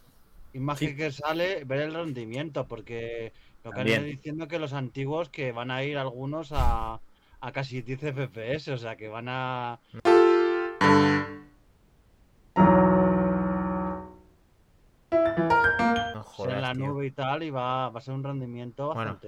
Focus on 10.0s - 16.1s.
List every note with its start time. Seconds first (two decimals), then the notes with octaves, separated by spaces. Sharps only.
10.05 F4 G4 A4
10.81 G2 D3
12.56 B1 E2 F#3 A#5
15.12 E4
15.26 A6
15.37 E3
15.50 A#4
15.64 G6
15.79 A#3
15.96 G7